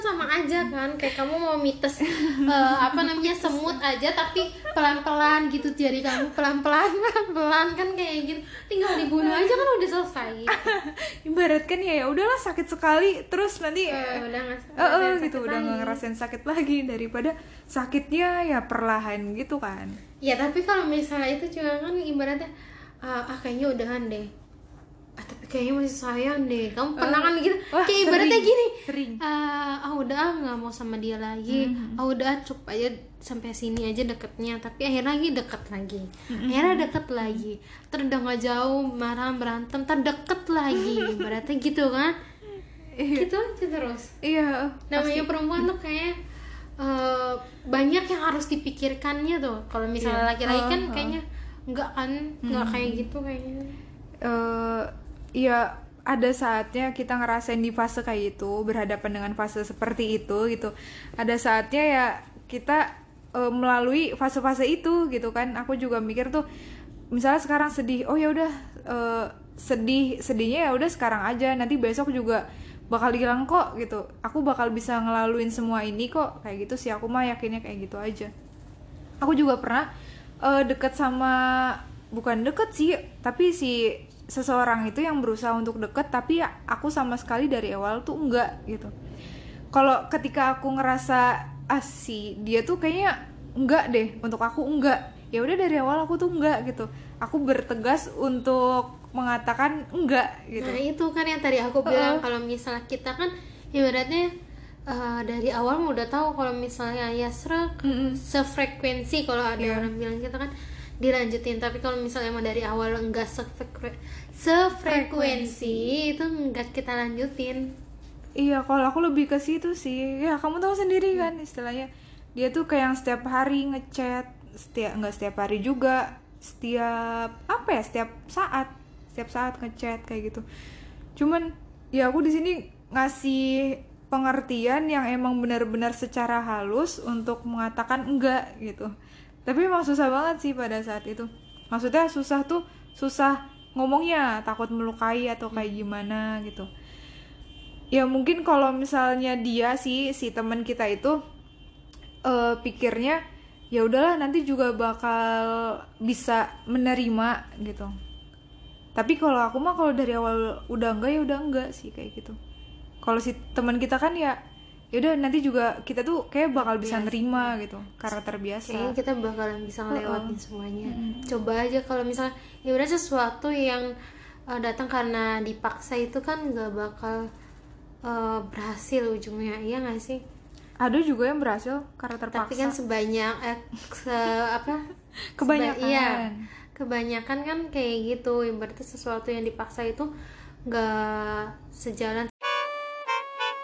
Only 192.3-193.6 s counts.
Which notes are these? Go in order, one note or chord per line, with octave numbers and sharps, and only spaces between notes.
B4 C#5 D5
A#4 C5 C#5
A4 B4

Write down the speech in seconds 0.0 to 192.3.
sama aja kan kayak kamu mau mites eh, apa namanya semut aja tapi pelan-pelan gitu jari kamu pelan-pelan pelan-pelan kan kayak gitu. Tinggal dibunuh aja kan udah selesai. Gitu. ibarat kan ya ya udahlah sakit sekali terus nanti Eh, udah nggak Eh, eh, ngerasain gitu udah nggak ngerasain sakit lagi daripada sakitnya ya perlahan gitu kan. Ya tapi kalau misalnya itu juga kan ibaratnya ah, ah, kayaknya udahan deh. Ah tapi kayaknya masih sayang deh. Kamu pernah kan gitu? wah, Kayak ibaratnya sering, gini. sering. Ah, ah udah ah, nggak mau sama dia lagi. Ah udah cukup aja sampai sini aja deketnya. Tapi akhirnya lagi deket lagi. Akhirnya deket lagi. Terus nggak jauh marah berantem. Terdeket lagi. Ibaratnya gitu kan? Gitu aja terus iya namanya perempuan tuh kayak eh, banyak yang harus dipikirkannya tuh kalau misalnya Iya. laki-laki kan Oh, oh. kayaknya enggak kan? Enggak kayak gitu kayaknya eh ya ada saatnya kita ngerasain di fase kayak itu berhadapan dengan fase seperti itu gitu. Ada saatnya ya kita eh, melalui fase-fase itu gitu kan. Aku juga mikir tuh misalnya sekarang sedih oh ya udah eh, sedih sedihnya ya udah sekarang aja. Nanti besok juga bakal hilang kok gitu. Aku bakal bisa ngelaluin semua ini kok. Kayak gitu sih aku mah yakinnya kayak gitu aja. Aku juga pernah eh, deket sama bukan deket sih tapi si seseorang itu yang berusaha untuk deket tapi ya aku sama sekali dari awal tuh enggak gitu. Kalau ketika aku ngerasa ah si dia tuh kayaknya enggak deh untuk aku enggak. Ya udah dari awal aku tuh enggak gitu. Aku bertegas untuk mengatakan enggak gitu. Nah itu kan yang tadi aku bilang kalau misalnya kita kan ibaratnya eh, dari awal mau udah tahu kalau misalnya ya serak sefrekuensi kalau ada Iya. orang bilang kita kan dilanjutin tapi kalau misalnya emang dari awal enggak sefrekue- sefrekuensi itu enggak kita lanjutin Iya, kalau aku lebih ke situ sih. Ya, kamu tahu sendiri kan istilahnya. Dia tuh kayak yang setiap hari ngechat, setiap nggak setiap hari juga, setiap apa ya, setiap saat, setiap saat ngechat kayak gitu. Cuman ya aku di sini ngasih pengertian yang emang benar-benar secara halus untuk mengatakan enggak gitu. Tapi emang susah banget sih pada saat itu. Maksudnya susah tuh susah ngomongnya, takut melukai atau kayak gimana gitu ya mungkin kalau misalnya dia sih si teman kita itu eh, pikirnya ya udahlah nanti juga bakal bisa menerima gitu tapi kalau aku mah kalau dari awal udah enggak ya udah enggak sih kayak gitu kalau si teman kita kan ya ya udah nanti juga kita tuh kayak bakal bisa nerima gitu karena terbiasa kayaknya kita bakalan bisa ngelewatin semuanya. Coba aja kalau misalnya ya udah sesuatu yang uh, datang karena dipaksa itu kan nggak bakal uh, berhasil ujungnya iya nggak sih? Ada juga yang berhasil karena terpaksa tapi kan sebanyak eh, se- apa? Kebanyakan. Seba- iya. Kebanyakan kan kayak gitu berarti sesuatu yang dipaksa itu nggak sejalan